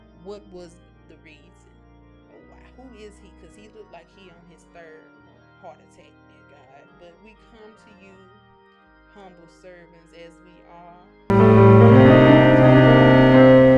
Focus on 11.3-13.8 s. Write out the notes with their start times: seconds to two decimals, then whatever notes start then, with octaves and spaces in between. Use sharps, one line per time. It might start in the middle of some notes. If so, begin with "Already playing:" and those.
Already playing: A2 G3
11.40 A3
11.57 G3
11.81 A#3
11.92 C3 C4
12.05 D4
12.10 D#4
12.27 D4
12.62 C3 D#4
12.75 D4
12.87 A#3
12.99 A#3
13.34 C4